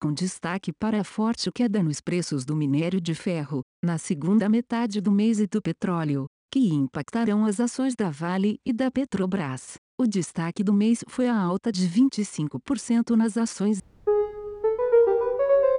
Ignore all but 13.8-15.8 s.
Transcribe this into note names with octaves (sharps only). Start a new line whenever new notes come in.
G#4
A4
B4
A#4
G4
B4
C#5
C#5
C5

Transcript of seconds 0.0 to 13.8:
com destaque para a forte queda nos preços do minério de ferro, na segunda metade do mês e do petróleo, que impactarão as ações da Vale e da Petrobras. O destaque do mês foi a alta de 25% nas ações